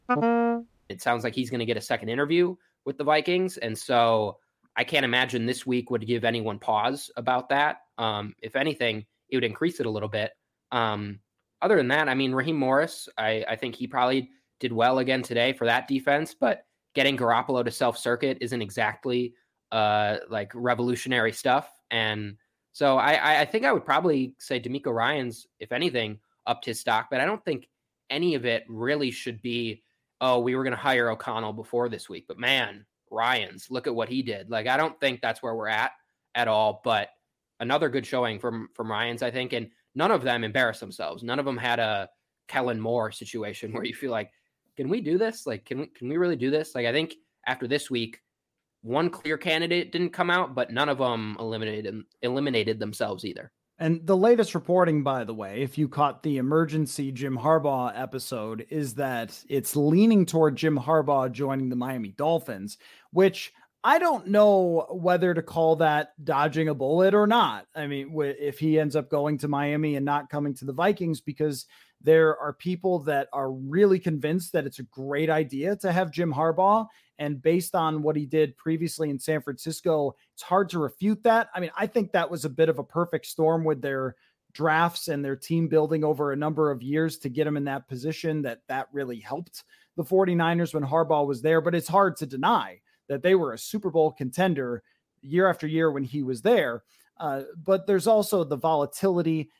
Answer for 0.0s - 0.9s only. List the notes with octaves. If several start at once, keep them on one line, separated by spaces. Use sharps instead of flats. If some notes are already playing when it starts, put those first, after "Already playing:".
B3
D3
A#3